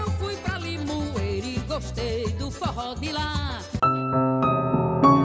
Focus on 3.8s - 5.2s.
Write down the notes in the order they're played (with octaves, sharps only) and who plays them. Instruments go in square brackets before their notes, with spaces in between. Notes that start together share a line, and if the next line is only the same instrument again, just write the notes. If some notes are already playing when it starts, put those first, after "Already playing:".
[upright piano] C3 E6
C3
E1 D#6
E1
C#3 C#6